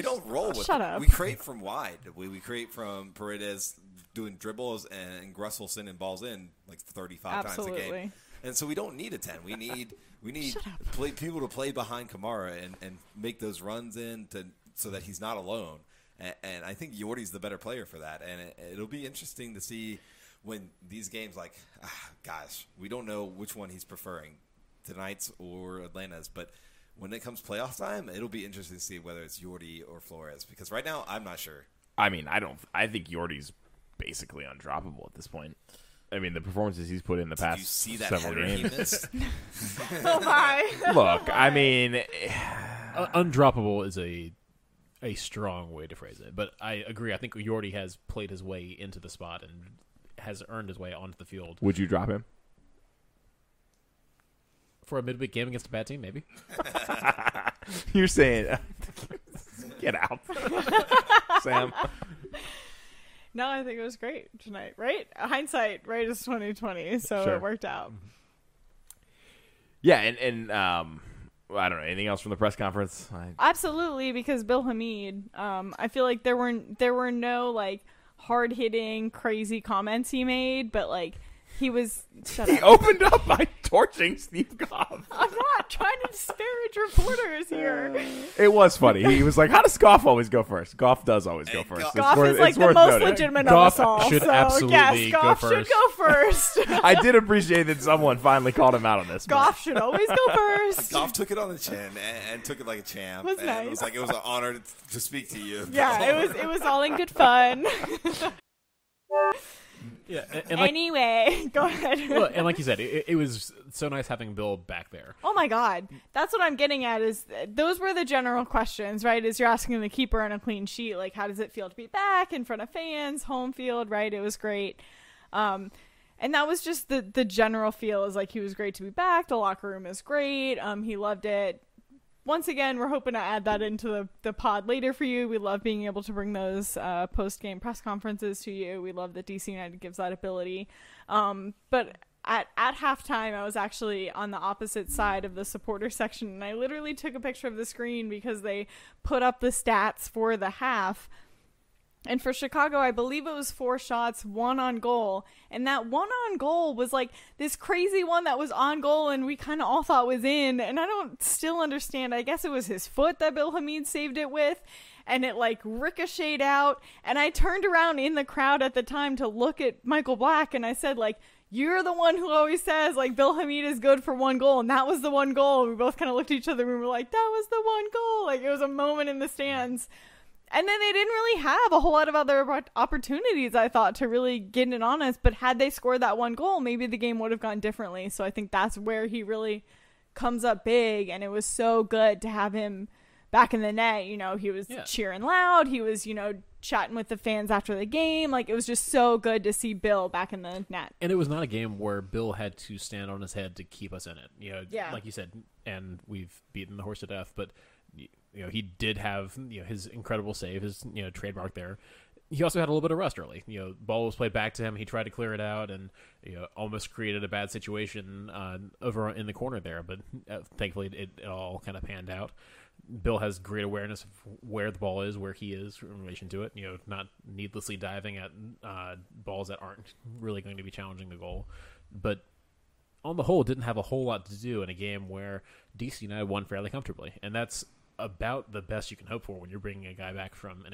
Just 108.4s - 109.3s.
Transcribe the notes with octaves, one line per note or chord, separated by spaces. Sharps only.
G4 D5 A5